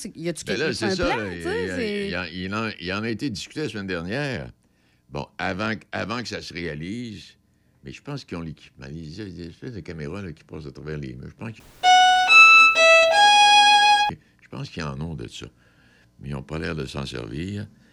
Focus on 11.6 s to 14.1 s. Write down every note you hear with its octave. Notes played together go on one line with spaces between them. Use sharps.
F#5
E6
E5
G#5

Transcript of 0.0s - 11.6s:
C'est- Y a-tu Ben quelque là, chose c'est un ça. plan? là, il, c'est- en, il en- il en a été discuté la semaine dernière. Bon, avant, que- avant que ça se réalise, Mais je pense qu'ils ont l'équipement. Il y a des espèces de caméras là, qui passent à travers les murs.